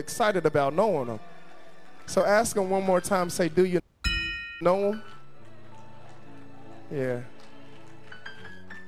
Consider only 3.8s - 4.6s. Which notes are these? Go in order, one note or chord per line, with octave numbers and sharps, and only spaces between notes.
E4 F6 A#6 D#7 F#7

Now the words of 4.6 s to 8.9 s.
know him? Yeah.